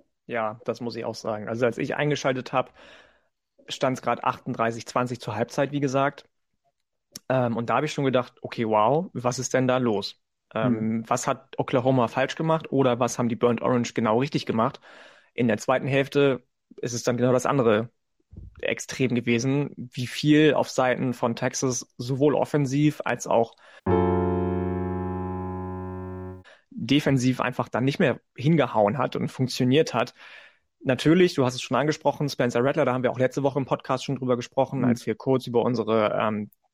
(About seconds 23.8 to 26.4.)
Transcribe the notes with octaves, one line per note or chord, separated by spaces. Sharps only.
F#2 F4 A4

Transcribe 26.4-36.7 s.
defensiv einfach dann nicht mehr hingehauen hat und funktioniert hat. Natürlich, du hast es schon angesprochen, Spencer Rattler, da haben wir auch letzte Woche im Podcast schon drüber gesprochen, mhm. als wir kurz über unsere ähm,